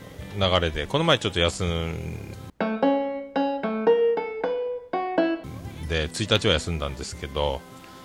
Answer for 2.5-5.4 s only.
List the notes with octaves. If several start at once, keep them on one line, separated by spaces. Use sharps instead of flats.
A3
C#4
C#4
A3
A#4
A4
B4
F#4
E4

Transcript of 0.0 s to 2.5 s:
流れで、この前ちょっと休ん